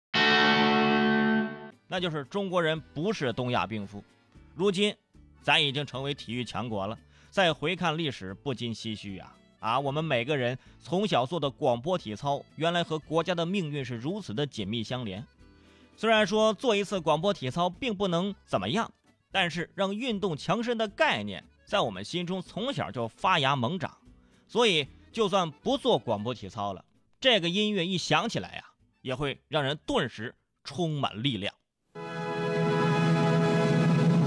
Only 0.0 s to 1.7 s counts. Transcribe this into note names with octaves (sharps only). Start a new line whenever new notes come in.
A3 F#4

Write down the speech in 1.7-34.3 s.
那就是中国人不是东亚病夫。如今，咱已经成为体育强国了。再回看历史，不禁唏嘘呀！啊，我们每个人从小做的广播体操，原来和国家的命运是如此的紧密相连。虽然说做一次广播体操并不能怎么样，但是让运动强身的概念在我们心中从小就发芽猛长。所以，就算不做广播体操了，这个音乐一响起来呀，也会让人顿时充满力量。